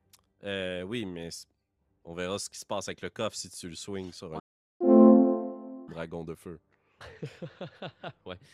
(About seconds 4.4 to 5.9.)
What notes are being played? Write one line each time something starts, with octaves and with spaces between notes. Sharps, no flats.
A3 C4 F4